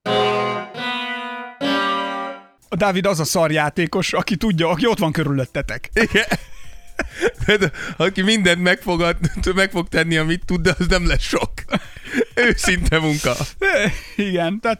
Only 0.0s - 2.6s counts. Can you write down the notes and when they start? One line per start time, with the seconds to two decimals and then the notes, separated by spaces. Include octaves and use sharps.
0.06 B2 F3 G#3
0.74 A#3 B3
1.61 G3 A#3 C#4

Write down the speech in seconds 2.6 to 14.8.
A Dávid az a szarjátékos, aki tudja, aki ott van körülöttetek. igen. De, aki mindent megfog, meg fog tenni, amit tud, de az nem lesz sok. Őszinte munka. Igen, tehát,